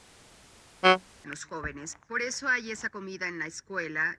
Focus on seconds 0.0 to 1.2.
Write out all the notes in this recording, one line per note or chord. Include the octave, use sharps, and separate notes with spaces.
F#3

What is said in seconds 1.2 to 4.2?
en los jóvenes. Por eso hay esa comida en la escuela